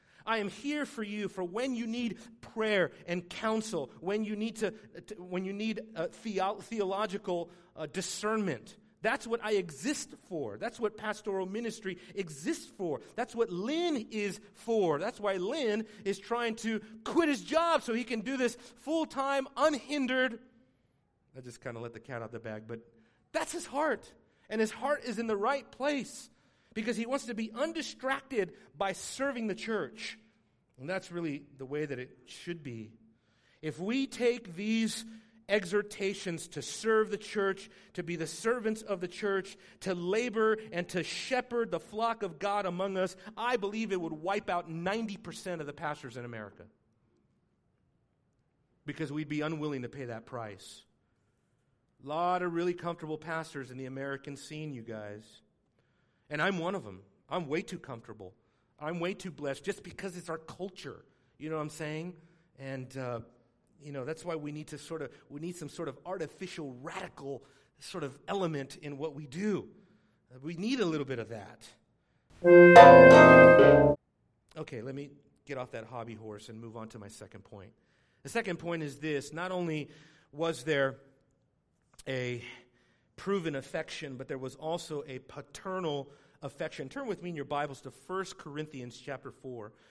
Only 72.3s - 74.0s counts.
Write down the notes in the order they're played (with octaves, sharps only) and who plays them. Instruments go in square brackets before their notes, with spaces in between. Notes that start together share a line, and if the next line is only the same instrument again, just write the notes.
[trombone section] F3 [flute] C5
[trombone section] E2 A#2 C4 [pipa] B3 B4 A5 [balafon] C#5 F5
[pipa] A3 B3 D#4
[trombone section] C#2 D3 D4 [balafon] G#4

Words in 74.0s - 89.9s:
Okay, let me get off that hobby horse and move on to my second point. The second point is this not only was there a proven affection, but there was also a paternal affection. Turn with me in your Bibles to 1 Corinthians chapter 4.